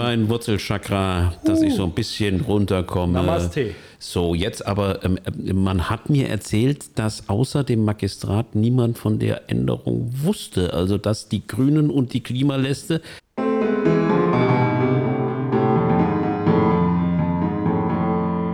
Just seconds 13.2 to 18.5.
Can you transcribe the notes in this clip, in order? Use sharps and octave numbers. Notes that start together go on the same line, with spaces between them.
A3 C4
G#3 B3
E3 G#3
D3 F3
B2
C3
G#2 B2
C3
D3
A2 C3
C3
D3
A2 C3
F2 A2
F2
G#2
G#2
F2 A2
F2
F2
G#2
F2 A2
F2 A2